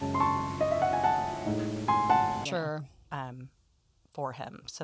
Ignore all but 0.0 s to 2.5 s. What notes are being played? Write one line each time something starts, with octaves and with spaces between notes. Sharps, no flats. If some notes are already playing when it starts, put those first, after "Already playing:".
Already playing: F#2 C#3 G#3 A5
C6
A5 C#6
D#5
E5
F#5
G#5
F#5 A5
A2 G#3 D#4
G#5 C6
F#5 A5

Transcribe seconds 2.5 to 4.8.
know, Sure. um, for him. So